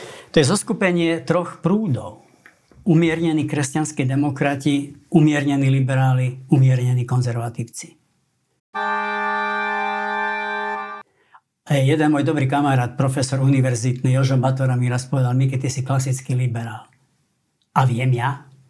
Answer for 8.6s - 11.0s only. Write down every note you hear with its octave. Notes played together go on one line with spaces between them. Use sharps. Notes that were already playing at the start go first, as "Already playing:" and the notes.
G#3 G5 A5 D6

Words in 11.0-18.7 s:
A jeden môj dobrý kamarát, profesor univerzitný Jožo Batora mi raz povedal, Miky, ty si klasický liberál. A viem ja?